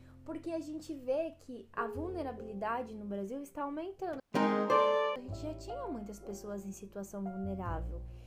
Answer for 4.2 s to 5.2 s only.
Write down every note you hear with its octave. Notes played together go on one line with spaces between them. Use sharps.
G#3 C4 D#4 A#4
A4 C5 D5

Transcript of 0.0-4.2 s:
porque a gente vê que a vulnerabilidade no Brasil está aumentando.